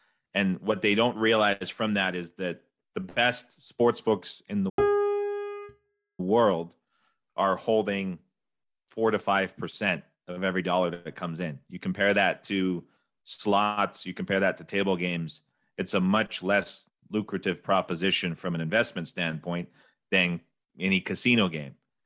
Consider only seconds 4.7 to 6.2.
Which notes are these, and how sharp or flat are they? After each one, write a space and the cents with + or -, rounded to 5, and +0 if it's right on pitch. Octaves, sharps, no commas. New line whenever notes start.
G#4 -30